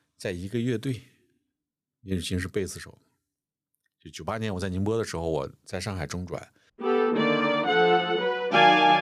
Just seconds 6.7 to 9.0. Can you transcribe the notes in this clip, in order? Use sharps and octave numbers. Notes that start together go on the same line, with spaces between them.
B3 G4 A4
D3 D#3 A#3 D5
F3 A4 F#5
F#3 B4
D#3 F#3 D5 F5 G#5 A5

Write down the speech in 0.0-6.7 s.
在一个乐队，任宇清是贝斯手。就九八年我在宁波的时候，我在上海中转，